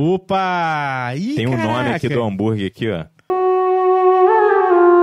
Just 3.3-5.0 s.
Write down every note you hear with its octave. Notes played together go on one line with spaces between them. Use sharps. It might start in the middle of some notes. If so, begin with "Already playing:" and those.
Already playing: F#4
A4
G#4
G4
F#4
F4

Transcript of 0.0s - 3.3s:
Opa! Ih, Tem o nome caraca. aqui do hambúrguer aqui, ó.